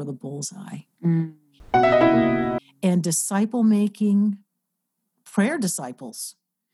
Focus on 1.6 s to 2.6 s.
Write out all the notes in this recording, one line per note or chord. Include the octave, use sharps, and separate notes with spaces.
B2 F#5
E5
D#5
E4 E5
A#3